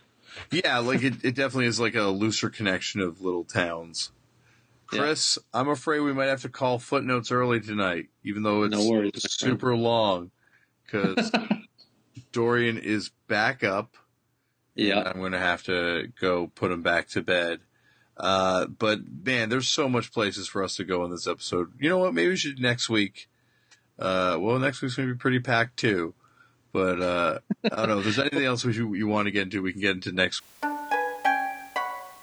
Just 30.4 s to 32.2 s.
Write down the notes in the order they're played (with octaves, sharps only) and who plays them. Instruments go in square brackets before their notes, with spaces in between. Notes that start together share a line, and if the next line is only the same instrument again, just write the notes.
[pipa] D4
B4 G#5
C#4 G5 G#5
C#5 F#5 B5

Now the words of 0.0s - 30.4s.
Yeah, like it, it definitely is like a looser connection of little towns. Chris, yeah. I'm afraid we might have to call footnotes early tonight, even though it's no worries, super long, because Dorian is back up. Yeah, I'm going to have to go put him back to bed. Uh, but man, there's so much places for us to go in this episode. You know what? Maybe we should next week. Uh, well, next week's going to be pretty packed too. But uh, I don't know. If there's anything else you, you want to get into, we can get into next